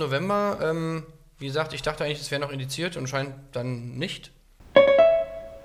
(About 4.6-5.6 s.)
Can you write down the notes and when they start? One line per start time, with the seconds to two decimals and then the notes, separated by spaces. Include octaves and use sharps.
4.76 C#5
4.87 C#5
4.98 E5